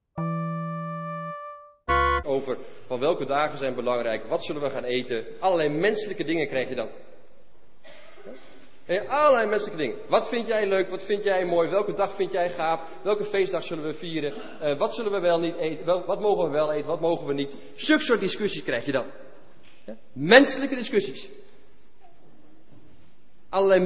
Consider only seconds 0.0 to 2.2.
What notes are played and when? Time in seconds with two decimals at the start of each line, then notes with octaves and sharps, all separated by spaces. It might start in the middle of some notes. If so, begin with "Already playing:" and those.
0.18 E3 D5
1.89 C#2 F4 B4 F5 C#6